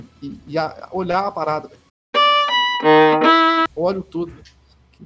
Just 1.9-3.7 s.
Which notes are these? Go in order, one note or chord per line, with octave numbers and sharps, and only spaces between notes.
D5
B5
D#3
E4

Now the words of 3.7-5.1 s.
olha tudo.